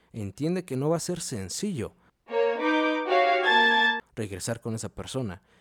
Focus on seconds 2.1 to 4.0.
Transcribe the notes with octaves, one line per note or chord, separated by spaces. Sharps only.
A#3 C#5
D#4 B4 D6 G6
F#4 G4 C#5 F5
A#3 A5 G#6 A6